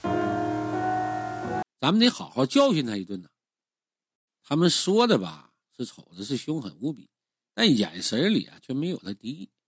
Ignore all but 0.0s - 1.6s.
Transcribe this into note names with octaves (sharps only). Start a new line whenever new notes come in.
A#1 G#2 D#3 F4
F#4
A2 E3 F#4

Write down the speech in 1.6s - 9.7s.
咱们得好好教训他一顿呐。”他们说的吧，是瞅着是凶狠无比，但眼神里啊却没有了敌意，